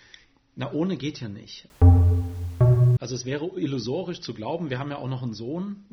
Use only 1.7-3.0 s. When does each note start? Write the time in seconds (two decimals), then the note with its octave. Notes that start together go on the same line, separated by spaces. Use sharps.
1.82 F2
2.61 B2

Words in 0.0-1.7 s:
Na, ohne geht ja nicht.